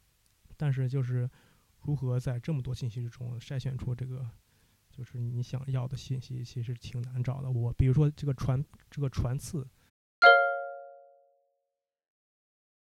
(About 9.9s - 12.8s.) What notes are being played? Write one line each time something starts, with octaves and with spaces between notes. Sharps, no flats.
A#4 C#5 F5 F6